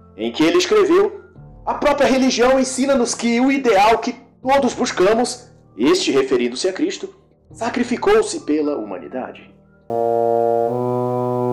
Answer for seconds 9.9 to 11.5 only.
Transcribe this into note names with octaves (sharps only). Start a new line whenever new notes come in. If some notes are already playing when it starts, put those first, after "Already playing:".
Already playing: A#2
B2